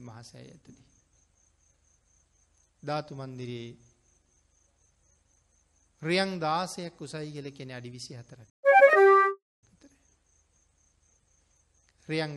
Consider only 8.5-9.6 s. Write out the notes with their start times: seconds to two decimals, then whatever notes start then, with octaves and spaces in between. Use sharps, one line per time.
8.65 C#5
8.73 G5
8.80 C#5
8.87 D#5
8.95 G4